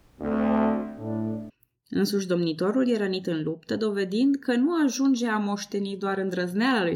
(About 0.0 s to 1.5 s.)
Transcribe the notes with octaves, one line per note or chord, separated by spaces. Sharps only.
D2 C4
A2 D4